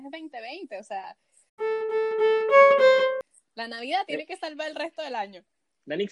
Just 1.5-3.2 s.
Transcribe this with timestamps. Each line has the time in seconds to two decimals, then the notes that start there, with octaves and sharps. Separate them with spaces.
1.60 A4
1.91 A4
2.20 A4
2.50 C#5
2.79 C5